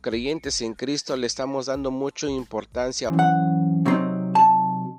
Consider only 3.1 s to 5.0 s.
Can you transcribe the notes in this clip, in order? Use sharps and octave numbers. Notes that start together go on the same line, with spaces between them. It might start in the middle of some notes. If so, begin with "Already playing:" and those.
Already playing: F#2 E3 C4
F#5
C3 F#3 C4 D#4
A5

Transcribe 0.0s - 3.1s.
creyentes en Cristo le estamos dando mucha importancia